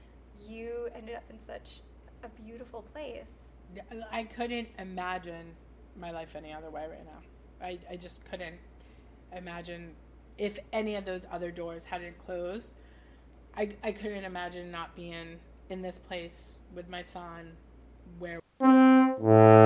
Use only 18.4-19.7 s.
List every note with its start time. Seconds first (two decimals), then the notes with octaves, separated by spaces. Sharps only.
18.61 C4
19.20 A2